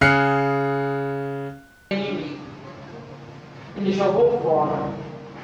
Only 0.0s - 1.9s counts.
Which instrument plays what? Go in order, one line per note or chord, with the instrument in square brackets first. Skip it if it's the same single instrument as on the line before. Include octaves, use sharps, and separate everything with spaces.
[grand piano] C#3 G#4 F6 F#6 C7 C#7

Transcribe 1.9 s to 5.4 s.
inimigo. Ele jogou fora